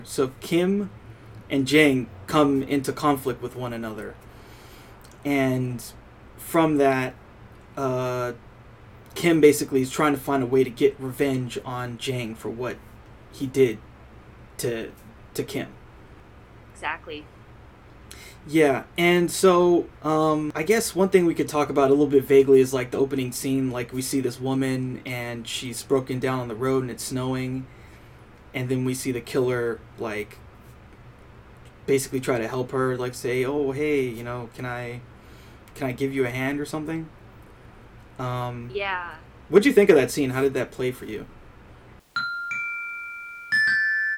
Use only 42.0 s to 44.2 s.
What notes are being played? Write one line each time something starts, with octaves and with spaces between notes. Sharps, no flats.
F6
D7
A6
G6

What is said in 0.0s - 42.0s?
So Kim and Jang come into conflict with one another. And from that uh Kim basically is trying to find a way to get revenge on Jang for what he did to to Kim exactly. Yeah, and so um, I guess one thing we could talk about a little bit vaguely is like the opening scene. Like we see this woman and she's broken down on the road and it's snowing, and then we see the killer like basically try to help her, like say, "Oh, hey, you know, can I can I give you a hand or something?" Um, yeah. What'd you think of that scene? How did that play for you?